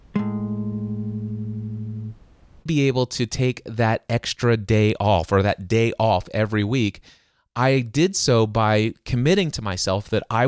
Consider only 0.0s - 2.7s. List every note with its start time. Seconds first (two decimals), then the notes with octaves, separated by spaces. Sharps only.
0.16 A2 G#3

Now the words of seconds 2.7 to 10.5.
be able to take that extra day off or that day off every week, I did so by committing to myself that I